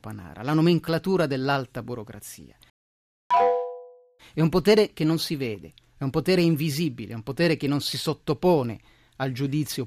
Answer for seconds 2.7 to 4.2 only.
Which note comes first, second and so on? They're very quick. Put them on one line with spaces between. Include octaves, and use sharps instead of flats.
B5 F5 G5 B4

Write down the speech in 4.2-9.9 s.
È un potere che non si vede, è un potere invisibile, è un potere che non si sottopone al giudizio